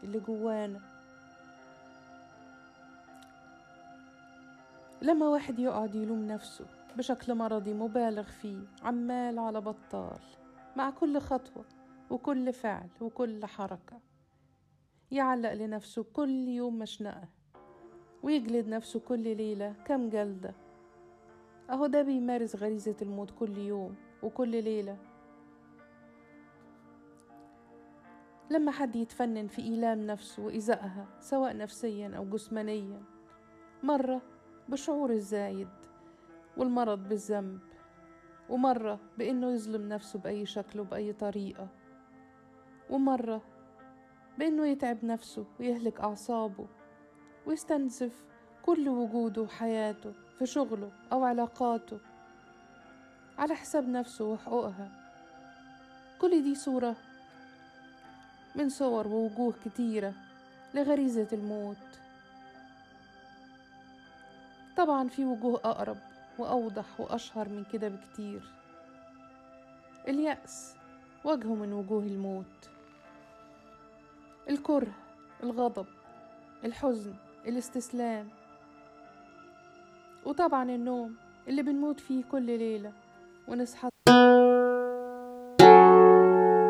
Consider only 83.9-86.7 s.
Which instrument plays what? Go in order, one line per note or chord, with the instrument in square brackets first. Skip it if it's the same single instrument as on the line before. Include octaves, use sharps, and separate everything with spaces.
[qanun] B3
[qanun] F#3 [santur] C#4 F#4 A4